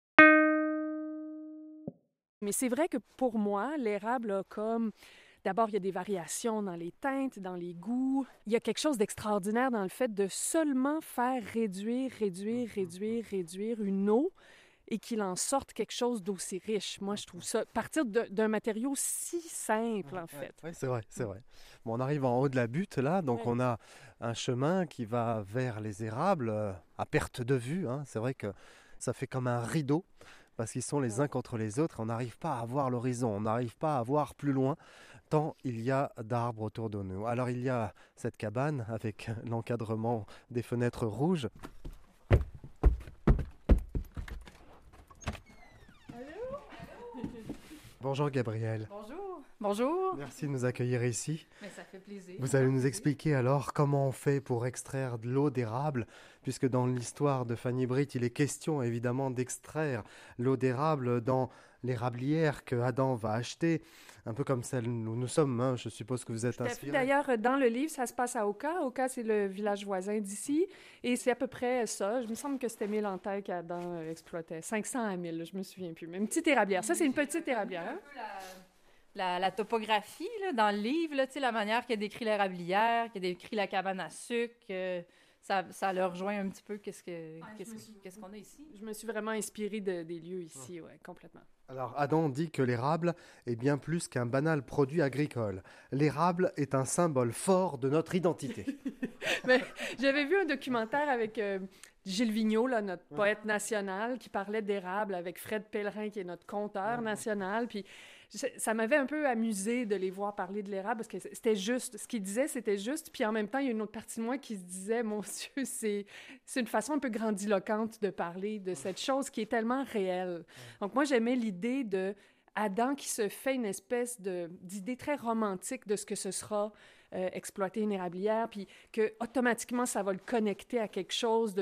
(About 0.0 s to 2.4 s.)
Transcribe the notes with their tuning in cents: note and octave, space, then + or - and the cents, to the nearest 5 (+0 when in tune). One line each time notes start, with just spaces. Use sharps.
D#4 -10